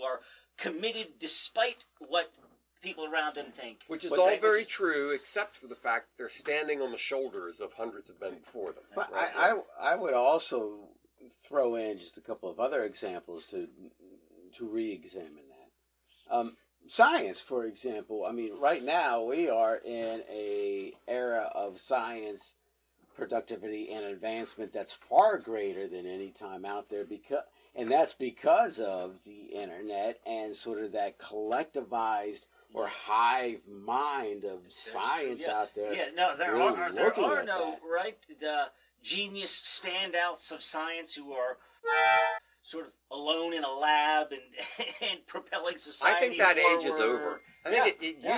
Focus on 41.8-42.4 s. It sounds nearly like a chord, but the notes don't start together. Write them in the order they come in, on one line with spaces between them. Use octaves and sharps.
A#4 A5 G5 E5